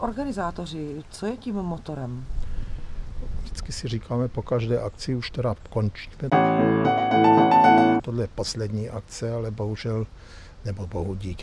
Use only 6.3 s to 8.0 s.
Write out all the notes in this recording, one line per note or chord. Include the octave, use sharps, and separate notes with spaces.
A1 F#5
A2 E3
A1 F#5
F#5
A2 E3 F#5
A5
A1 F#5
A5
A2 E3 F#5
F#5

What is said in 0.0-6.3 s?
organizátoři. Co je tím motorem? Vždycky si říkáme po každé akci, už teda končíme,